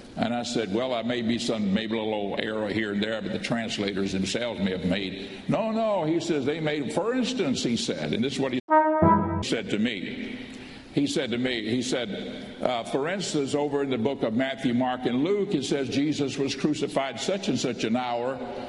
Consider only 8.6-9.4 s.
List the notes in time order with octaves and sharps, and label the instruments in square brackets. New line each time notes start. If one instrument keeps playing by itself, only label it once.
[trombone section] D#4
[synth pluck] F#2 E3 G#3 [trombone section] E4